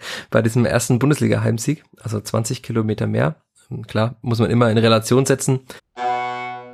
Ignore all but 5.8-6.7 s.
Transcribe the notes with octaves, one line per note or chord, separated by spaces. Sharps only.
B2 F#5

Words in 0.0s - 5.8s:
bei diesem ersten Bundesliga-Heimsieg. Also 20 Kilometer mehr. Klar, muss man immer in Relation setzen,